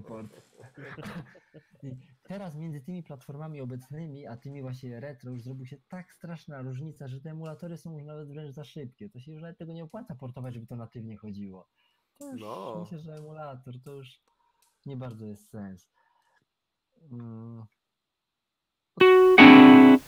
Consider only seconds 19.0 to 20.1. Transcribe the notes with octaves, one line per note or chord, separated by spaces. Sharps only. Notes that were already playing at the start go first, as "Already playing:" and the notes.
F#4
C4 D4 E4 F#4 G#4 F#5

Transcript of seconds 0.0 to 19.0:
port. I teraz między tymi platformami obecnymi, a tymi właśnie retro już zrobił się tak straszna różnica, że te emulatory są już nawet wręcz za szybkie. To się już nawet tego nie opłaca portować, żeby to natywnie chodziło. To już No. myślę, że emulator to już nie bardzo jest sens. Mm. Bo